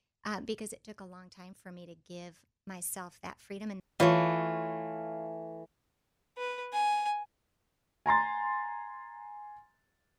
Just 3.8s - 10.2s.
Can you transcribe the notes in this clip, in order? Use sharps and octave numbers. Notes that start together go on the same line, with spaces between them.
E3 A3 F4 C#5
B4
G#5
G#5 A#5 C6 A6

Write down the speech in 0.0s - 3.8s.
uh, because it took a long time for me to give myself that freedom and